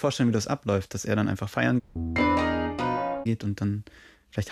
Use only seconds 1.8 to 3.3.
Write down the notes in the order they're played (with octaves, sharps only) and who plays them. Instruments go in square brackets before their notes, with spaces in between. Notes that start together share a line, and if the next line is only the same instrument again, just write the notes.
[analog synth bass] E2
[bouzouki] C4 B4 C5 [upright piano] D4 C7
[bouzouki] D#4 G#4 A#4
[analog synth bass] B2 [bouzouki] F3 D#4 B4
[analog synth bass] C#4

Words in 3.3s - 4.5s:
geht und dann, vielleicht